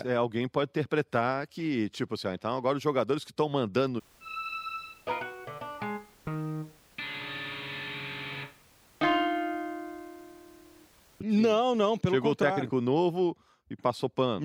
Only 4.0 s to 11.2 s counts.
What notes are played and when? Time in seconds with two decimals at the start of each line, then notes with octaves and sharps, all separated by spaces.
4.19 E6
5.07 F4 A#4 B4 D#5
5.21 F#4
5.47 D3
5.61 D4
5.82 G#3
6.27 D#3
6.99 C#3 D4
9.01 D#4 F4